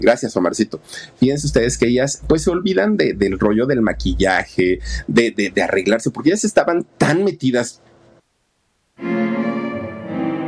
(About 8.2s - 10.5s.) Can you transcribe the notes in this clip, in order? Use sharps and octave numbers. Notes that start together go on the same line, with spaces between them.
C#3 F3 A3 A#3 C#4 F4
D5
F#2 A2
D#3 E3 G#3 C4 D#4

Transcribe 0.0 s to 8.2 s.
gracias Omarcito. Fíjense ustedes que ellas pues se olvidan del rollo del maquillaje, de, de, de arreglarse, porque ellas estaban tan metidas